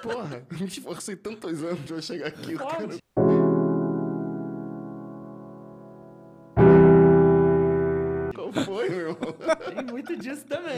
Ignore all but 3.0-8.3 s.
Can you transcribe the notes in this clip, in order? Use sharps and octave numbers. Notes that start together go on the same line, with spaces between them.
C3 E3 G#3 C#4 F#4
E2 C3 E3 G3